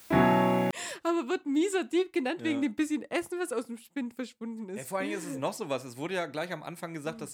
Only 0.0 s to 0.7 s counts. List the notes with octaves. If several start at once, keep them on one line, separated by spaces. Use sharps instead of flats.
B2 F#3 C#4 E4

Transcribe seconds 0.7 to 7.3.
Aber wird mieser Dieb genannt Ja. wegen dem bisschen Essen, was aus dem Spind verschwunden ist. Ja, vor allen Dingen ist es noch sowas. Es wurde ja gleich am Anfang gesagt, dass